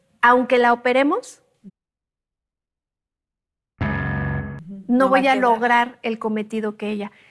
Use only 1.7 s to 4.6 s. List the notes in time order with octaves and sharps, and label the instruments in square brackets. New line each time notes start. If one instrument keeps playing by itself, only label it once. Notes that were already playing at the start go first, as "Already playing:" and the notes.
[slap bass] C#2 F#2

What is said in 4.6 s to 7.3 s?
no, voy a lograr el cometido que ella.